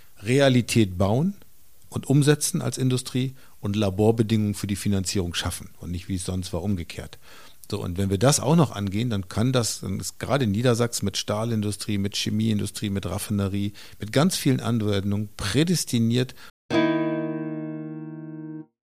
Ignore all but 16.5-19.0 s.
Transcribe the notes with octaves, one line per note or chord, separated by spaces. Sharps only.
D#3 A#3 D#4 E4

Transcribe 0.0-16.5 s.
Realität bauen, und umsetzen als Industrie und Laborbedingungen für die Finanzierung schaffen und nicht wie es sonst war umgekehrt. So, und wenn wir das auch noch angehen, dann kann das, dann ist gerade in Niedersachsen mit Stahlindustrie, mit Chemieindustrie, mit Raffinerie, mit ganz vielen Anwendungen prädestiniert,